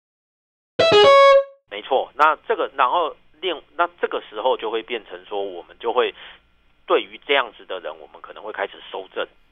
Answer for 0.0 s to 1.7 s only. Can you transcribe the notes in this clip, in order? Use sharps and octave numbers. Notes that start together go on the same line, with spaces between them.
E5
G#4
C#5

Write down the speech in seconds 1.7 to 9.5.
没错，那这个然后另那这个时候就会变成说我们就会。对于这样子的人，我们可能会开始收证，